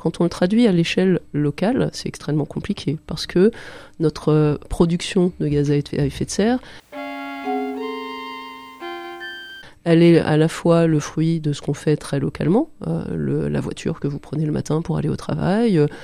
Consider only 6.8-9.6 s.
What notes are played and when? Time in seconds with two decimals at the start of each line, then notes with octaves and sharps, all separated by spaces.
6.92 C#4 D5 F5
7.44 C4 G#4 F#5
7.77 A4 A#5 C6
8.81 F4 G5
9.21 G6 A6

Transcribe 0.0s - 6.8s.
Quand on le traduit à l'échelle locale, c'est extrêmement compliqué parce que notre production de gaz à effet de serre,